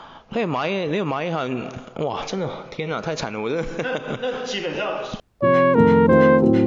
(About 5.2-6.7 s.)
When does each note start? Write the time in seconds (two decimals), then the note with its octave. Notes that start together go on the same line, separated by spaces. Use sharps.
5.42 C3 F3 C4 C#5
5.75 F2 D#3 A3 A#4
6.08 D#3 A3 C4 F4 A#4 C5
6.42 A2 F#3 C4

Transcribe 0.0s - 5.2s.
你买，你买一下，哇！真的，天哪，太惨了，我这。那那基本上